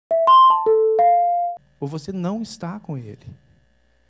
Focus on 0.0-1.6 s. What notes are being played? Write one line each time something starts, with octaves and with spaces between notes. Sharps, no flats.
E5
C6
A5
A4
F5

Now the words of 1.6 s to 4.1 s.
ou você não está com Ele.